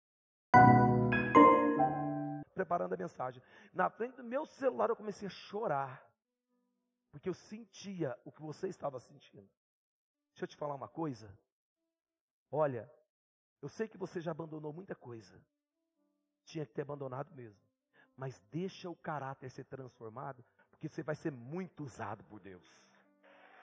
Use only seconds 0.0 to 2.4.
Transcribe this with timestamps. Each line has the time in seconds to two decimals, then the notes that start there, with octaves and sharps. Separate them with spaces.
0.54 C#2 B2 D#3 F#5 B5
1.12 G#6 D#7
1.35 A#3 D4 A#4 C5 C6
1.76 D3 E5 G5